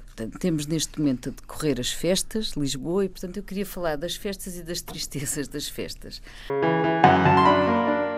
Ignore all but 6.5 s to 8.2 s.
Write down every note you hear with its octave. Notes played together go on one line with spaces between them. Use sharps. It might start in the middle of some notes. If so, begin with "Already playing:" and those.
Already playing: C#3
E3
E3
F#2 F#5
F#2 A5
C6
D4 B5
A#3
D4